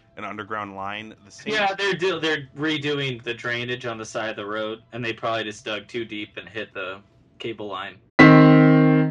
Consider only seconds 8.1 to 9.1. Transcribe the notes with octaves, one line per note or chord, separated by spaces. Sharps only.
D#3 C4 B6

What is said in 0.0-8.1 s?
an underground line. The same. Yeah, they're do- they're redoing the drainage on the side of the road, and they probably just dug too deep and hit the cable line.